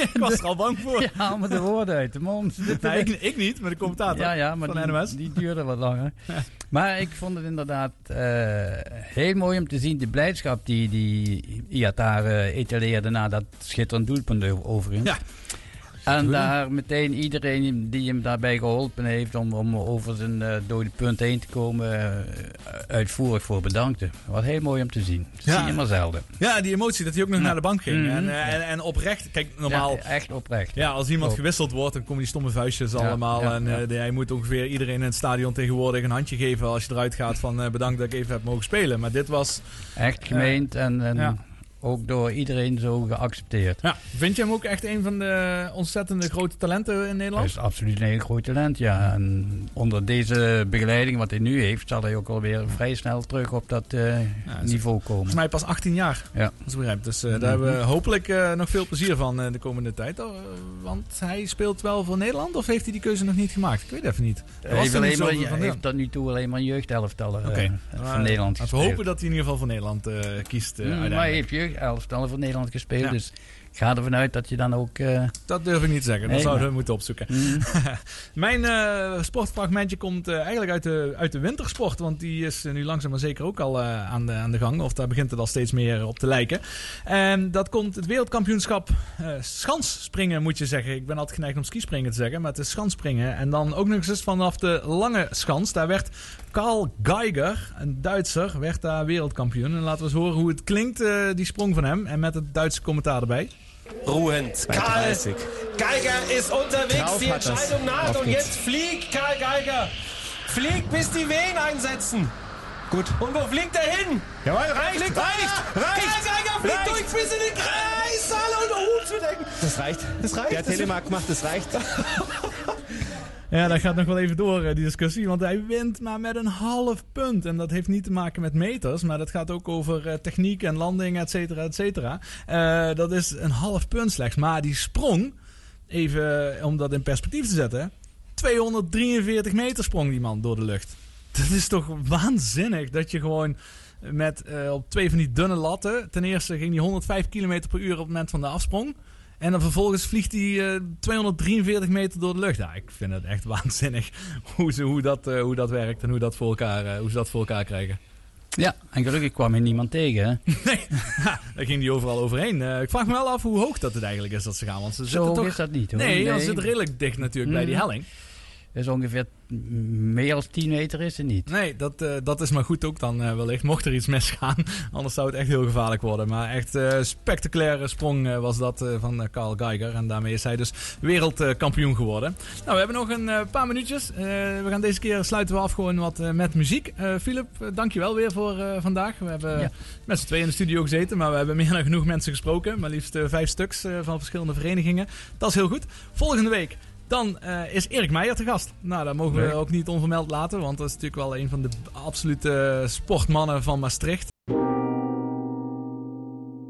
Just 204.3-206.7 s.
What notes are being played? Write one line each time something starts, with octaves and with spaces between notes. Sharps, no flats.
B2 B3 C4 D#4 G4 A#4